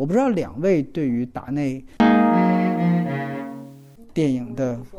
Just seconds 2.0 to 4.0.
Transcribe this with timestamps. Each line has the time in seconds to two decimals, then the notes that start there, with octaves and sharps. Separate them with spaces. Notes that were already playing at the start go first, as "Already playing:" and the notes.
Already playing: G#3 A#3 D#4 G#4
2.33 F#3
2.78 F3
3.08 C#3